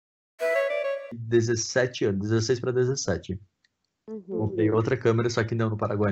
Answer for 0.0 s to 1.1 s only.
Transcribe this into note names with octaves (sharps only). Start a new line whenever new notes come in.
B4 E5
C#5
D5
C#5